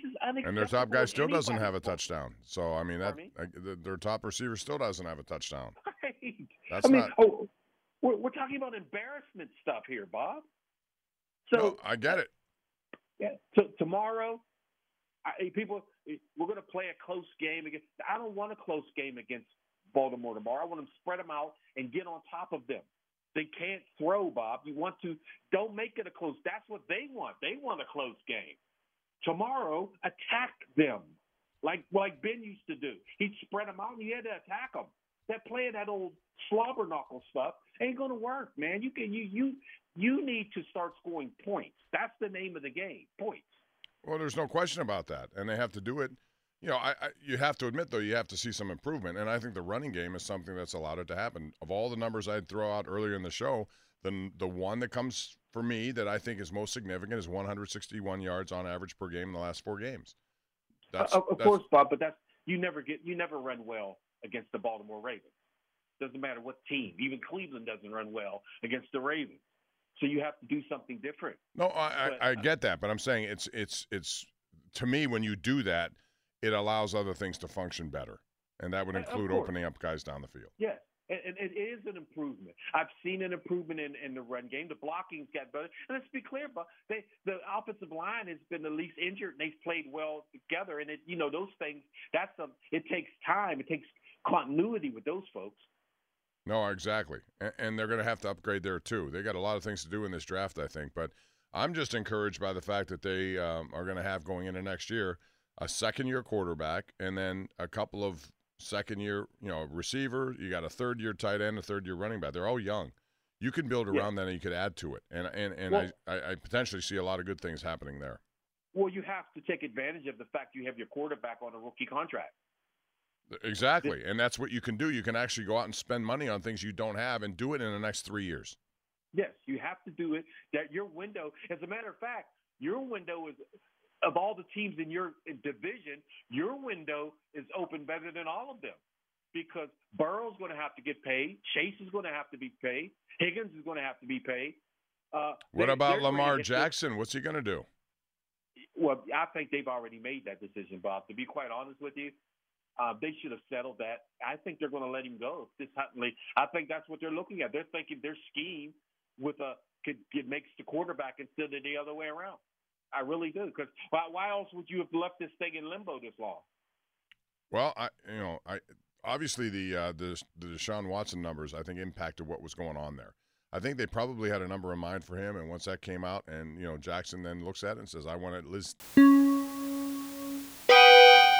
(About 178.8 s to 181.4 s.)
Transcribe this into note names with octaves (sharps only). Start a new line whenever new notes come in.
C#4
B4 F#5 G5 D#6 D#7